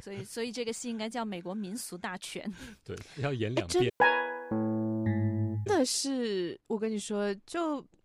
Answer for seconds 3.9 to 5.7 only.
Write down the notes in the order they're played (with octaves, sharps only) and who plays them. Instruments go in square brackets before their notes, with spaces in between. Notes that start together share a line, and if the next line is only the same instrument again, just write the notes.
[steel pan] B4 G#5 A#5
[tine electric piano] A2
[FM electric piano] G#2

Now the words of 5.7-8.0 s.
真的是，我跟你说，就。